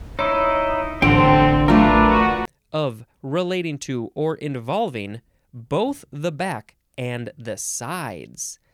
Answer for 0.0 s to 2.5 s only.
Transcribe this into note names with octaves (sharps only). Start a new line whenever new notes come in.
D#4 E4 C#5 D#5
A1 D3 C4 A4 G5
A3 D4 F4 A#4 B4
F#4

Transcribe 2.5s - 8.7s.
of relating to or involving both the back and the sides.